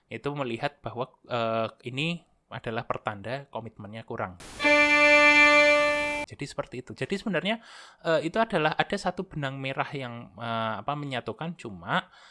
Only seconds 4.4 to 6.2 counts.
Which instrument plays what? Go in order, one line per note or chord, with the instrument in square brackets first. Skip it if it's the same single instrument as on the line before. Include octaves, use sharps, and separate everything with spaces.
[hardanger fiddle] D4 D5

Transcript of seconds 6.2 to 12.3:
Jadi seperti itu. Jadi sebenarnya uh, itu adalah ada satu benang merah yang uh, apa menyatukan cuma